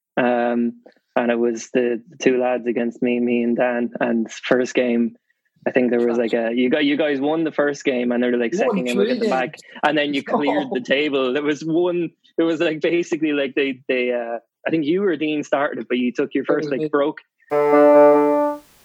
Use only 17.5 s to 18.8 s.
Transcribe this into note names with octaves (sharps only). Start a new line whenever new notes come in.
D3
D4
D3
D4